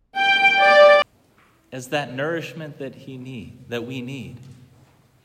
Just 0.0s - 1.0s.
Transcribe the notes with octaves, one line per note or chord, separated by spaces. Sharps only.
G5
D5